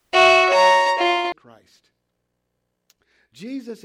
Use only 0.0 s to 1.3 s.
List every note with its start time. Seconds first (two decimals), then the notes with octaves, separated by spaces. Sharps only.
0.13 F#4 E5
0.49 C#5 A#5
0.99 F4